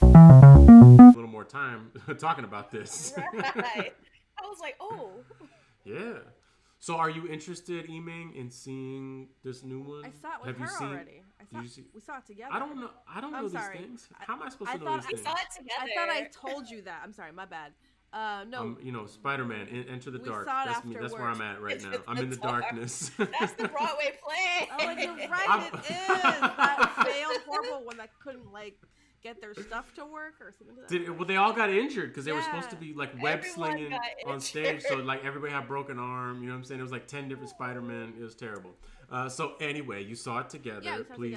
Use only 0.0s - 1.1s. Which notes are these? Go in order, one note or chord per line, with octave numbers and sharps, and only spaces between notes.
B1
E3
C3
C#3
C#2
A#3
B2
B3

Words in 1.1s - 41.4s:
little more time talking about this? right. I was like, oh. yeah. So, are you interested, Eming, in seeing this new one? I saw it with Have you her seen- already. I Did saw, you see? we saw it together. I don't know. I don't I'm know sorry. these things. How am I supposed I to know thought these I We things? saw it together. I thought I told you that. I'm sorry, my bad. Uh, no, Um, you know, Spider-Man, in, Enter the We Dark. saw it That's me. That's where I'm at right now. I'm in the dark. darkness. That's the Broadway play. Oh, you're right. I'm- it is that failed horrible one that couldn't like get their stuff to work or something. Did, well, they all got injured because they were supposed to be like web Everyone slinging on stage. So like everybody had broken arm. You know what I'm saying? It was like ten different Spider-Man. It was terrible. Uh, so anyway, you saw it together. Yeah, saw please,